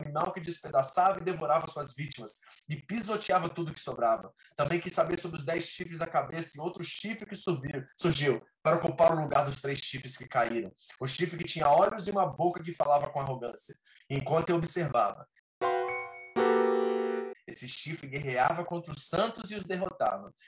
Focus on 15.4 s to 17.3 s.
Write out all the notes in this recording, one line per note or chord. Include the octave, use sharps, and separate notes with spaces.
F#4 B4 F5 G5 C6
C#7
A#3 F#4 G4 A4 B4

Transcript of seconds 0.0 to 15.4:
animal que despedaçava e devorava suas vítimas e pisoteava tudo que sobrava. Também quis saber sobre os dez chifres da cabeça e outro chifre que surgiu para ocupar o lugar dos três chifres que caíram. O chifre que tinha olhos e uma boca que falava com arrogância. Enquanto eu observava,